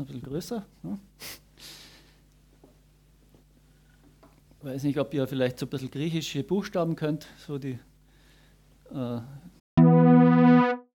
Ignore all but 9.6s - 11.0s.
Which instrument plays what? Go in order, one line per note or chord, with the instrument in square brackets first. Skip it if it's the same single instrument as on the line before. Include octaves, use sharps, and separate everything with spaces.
[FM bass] E3 [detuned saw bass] B3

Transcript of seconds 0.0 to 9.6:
ein bisschen größer. Ne? Ich weiß nicht, ob ihr vielleicht so ein bisschen griechische Buchstaben könnt, so die äh,